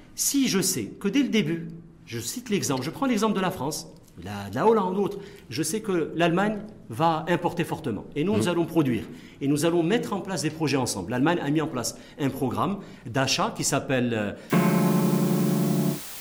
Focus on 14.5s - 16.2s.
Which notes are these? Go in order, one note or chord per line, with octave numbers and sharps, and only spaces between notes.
D3 F3 F#3 G#3 A3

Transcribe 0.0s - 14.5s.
si je sais que dès le début, je cite l'exemple, je prends l'exemple de la France, la, la Hollande ou autre, je sais que l'Allemagne va importer fortement. Et nous, nous mmh. allons produire. Et nous allons mettre en place des projets ensemble. L'Allemagne a mis en place un programme d'achat qui s'appelle